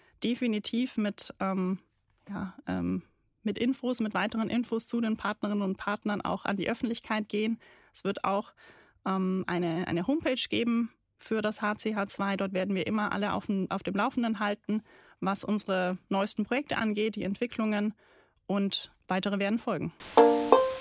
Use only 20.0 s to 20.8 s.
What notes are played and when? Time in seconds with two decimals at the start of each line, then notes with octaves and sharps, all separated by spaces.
20.17 A#3 D4
20.52 C5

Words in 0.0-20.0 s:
definitiv mit, ähm, ja, ähm, mit Infos, mit weiteren Infos zu den Partnerinnen und Partnern auch an die Öffentlichkeit gehen. Es wird auch ähm, eine, eine Homepage geben für das HCH2. Dort werden wir immer alle auf dem, auf dem Laufenden halten, was unsere neuesten Projekte angeht, die Entwicklungen und weitere werden folgen.